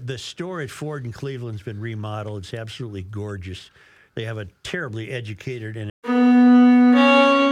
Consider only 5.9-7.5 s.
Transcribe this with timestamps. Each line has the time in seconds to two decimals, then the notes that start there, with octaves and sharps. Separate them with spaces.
6.05 B3
6.94 C#4